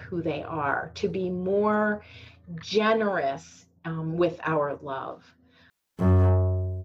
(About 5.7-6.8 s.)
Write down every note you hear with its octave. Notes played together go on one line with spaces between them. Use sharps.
F#2